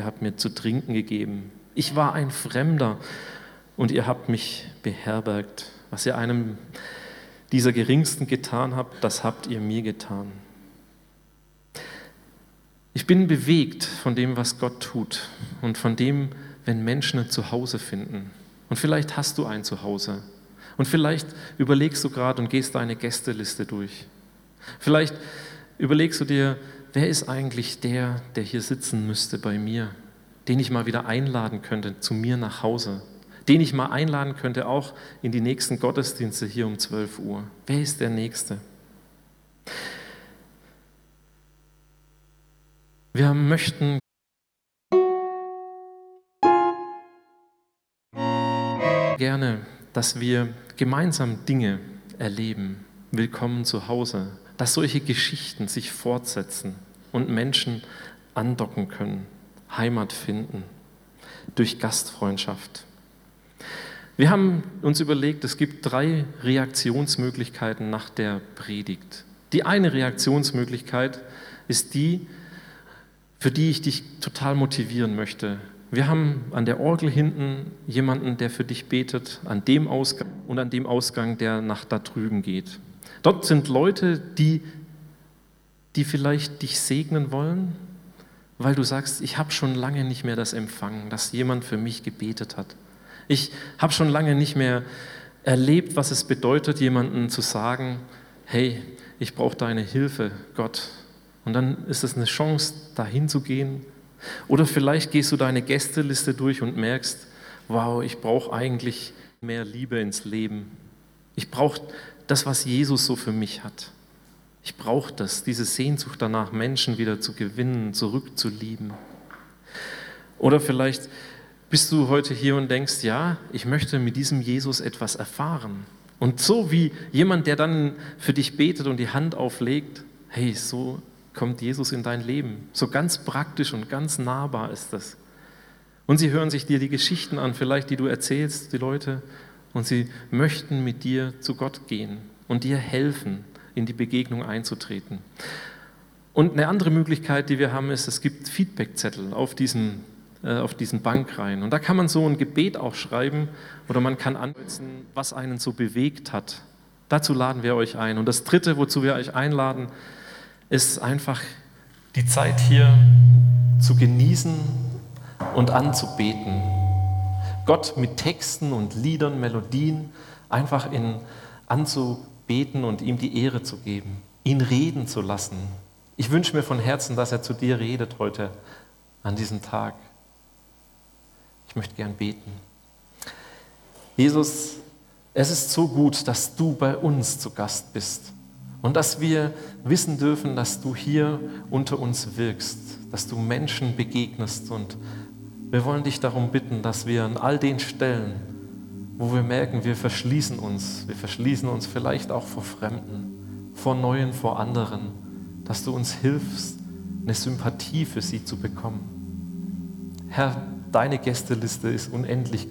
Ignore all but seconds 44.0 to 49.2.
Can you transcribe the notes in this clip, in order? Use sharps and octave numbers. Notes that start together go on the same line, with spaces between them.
F#4
F4 G#5
A#2 C#4 A#5
D#3 E4 C5 C#5 D#5 E5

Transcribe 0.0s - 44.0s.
habt mir zu trinken gegeben. Ich war ein Fremder und ihr habt mich beherbergt. Was ihr einem dieser Geringsten getan habt, das habt ihr mir getan. Ich bin bewegt von dem, was Gott tut und von dem, wenn Menschen ein Zuhause finden. Und vielleicht hast du ein Zuhause. Und vielleicht überlegst du gerade und gehst deine Gästeliste durch. Vielleicht überlegst du dir, wer ist eigentlich der, der hier sitzen müsste bei mir, den ich mal wieder einladen könnte zu mir nach Hause, den ich mal einladen könnte auch in die nächsten Gottesdienste hier um 12 Uhr. Wer ist der Nächste? Wir möchten